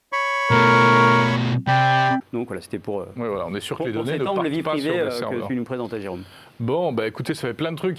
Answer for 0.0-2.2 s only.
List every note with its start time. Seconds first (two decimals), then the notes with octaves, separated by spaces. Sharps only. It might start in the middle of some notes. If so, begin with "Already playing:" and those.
0.13 C#5 B5 C#6
0.51 B2 A3 A#4
1.68 C3 D5 G5 B5